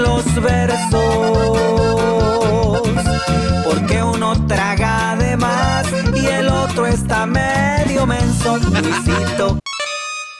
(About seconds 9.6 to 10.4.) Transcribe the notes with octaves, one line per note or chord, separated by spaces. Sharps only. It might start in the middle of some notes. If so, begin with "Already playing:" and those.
C#6
E6
D5
D#6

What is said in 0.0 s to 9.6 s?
los versos. Porque uno traga de más y el otro está medio menso. Luisito